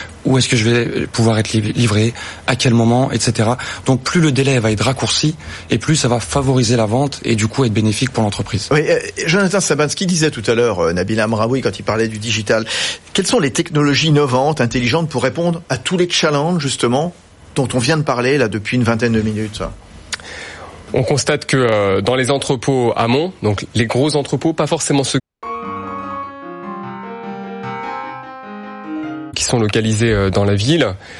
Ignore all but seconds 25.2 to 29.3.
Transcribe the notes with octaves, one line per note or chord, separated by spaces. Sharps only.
A#3 C#6
D#6
G2 C#6
D#6
C#4 C#6
C#4 D#6
C#6
C#4
F3
G3 C6
C3
A#3
G3
A#3
C3
C4 G#5
C4
C4
G#3
C4
D#3
D#5
C#3 F5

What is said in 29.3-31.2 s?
qui sont localisés euh, dans la ville,